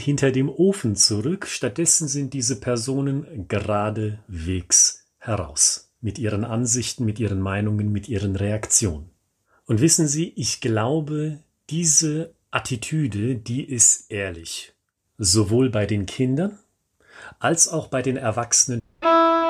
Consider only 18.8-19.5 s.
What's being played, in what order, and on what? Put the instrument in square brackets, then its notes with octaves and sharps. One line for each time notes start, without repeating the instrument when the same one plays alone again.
[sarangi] E4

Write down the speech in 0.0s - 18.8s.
hinter dem Ofen zurück, stattdessen sind diese Personen geradewegs heraus. Mit ihren Ansichten, mit ihren Meinungen, mit ihren Reaktionen. Und wissen Sie, ich glaube, diese Attitüde, die ist ehrlich. Sowohl bei den Kindern als auch bei den erwachsenen